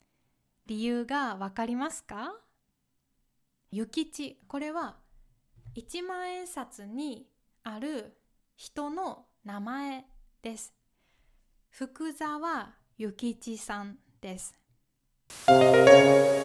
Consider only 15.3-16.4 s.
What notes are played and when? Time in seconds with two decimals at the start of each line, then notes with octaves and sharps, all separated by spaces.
15.48 C3 F5
15.61 D#5
15.74 A#4
15.87 C#3 C#5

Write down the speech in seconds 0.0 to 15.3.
理由がわかりますか？諭吉これは 1万円札に ある人の名前です。福沢諭吉さんです。